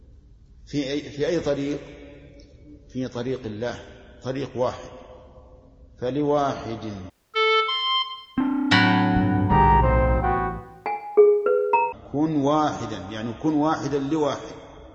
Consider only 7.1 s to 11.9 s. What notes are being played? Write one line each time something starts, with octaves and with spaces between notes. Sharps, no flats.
A4
C6
C4 D4
A2 F#3 B5
C#2 G2
F1 B1 B2 D3 G3 G4 G#4 A#5
A1 C4 D#4 C5
B3 F#4 G5
G#5
G#4
B4
A#5